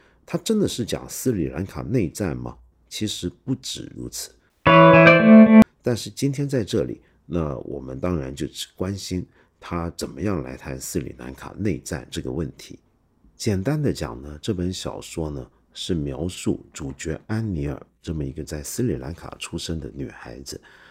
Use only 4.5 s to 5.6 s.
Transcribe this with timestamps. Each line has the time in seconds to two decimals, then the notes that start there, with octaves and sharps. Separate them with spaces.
4.67 E3 B4 C#5
4.93 E3
5.06 C5 D5
5.20 A3
5.46 A3